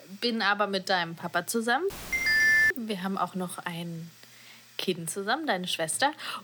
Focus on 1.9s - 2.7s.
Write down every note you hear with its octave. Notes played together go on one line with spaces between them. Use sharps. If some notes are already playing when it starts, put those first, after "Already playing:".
C7
A6
C7